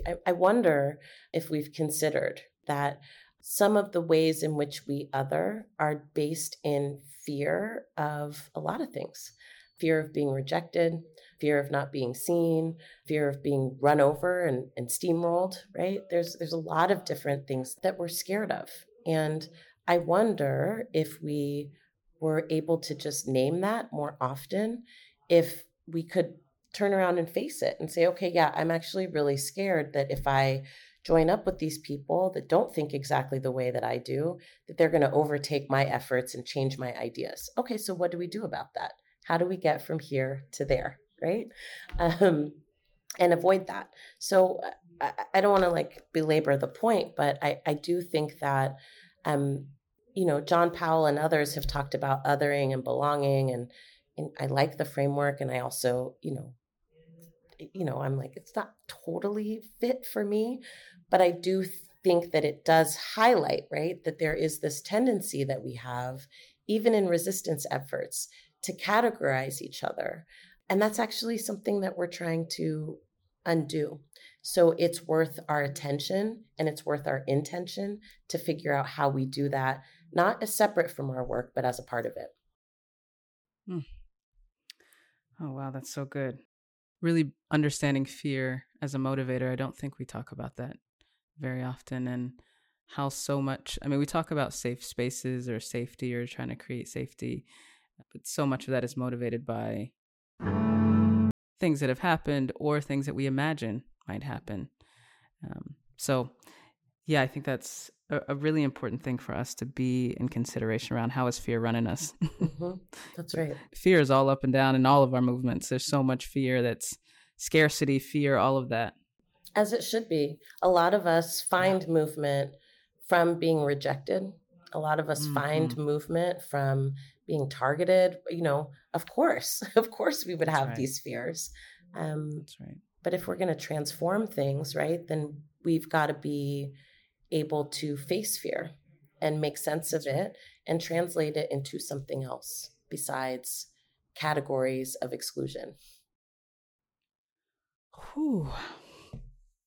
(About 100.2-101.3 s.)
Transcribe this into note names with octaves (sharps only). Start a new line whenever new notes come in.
G2 C#3 E3 A3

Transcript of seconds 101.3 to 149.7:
things that have happened or things that we imagine might happen. Um, so, yeah, I think that's a, a, really important thing for us to be in consideration around how is fear running us. mm-hmm. That's right. fear is all up and down in all of our movements. There's so much fear that's scarcity, fear, all of that. As it should be. A lot of us find yeah. movement from being rejected. A lot of us mm-hmm. find movement from being targeted, you know, of course, of course we would have right. these fears. Um, That's right. But if we're going to transform things, right, then we've got to be able to face fear and make sense of it and translate it into something else besides categories of exclusion. Whew.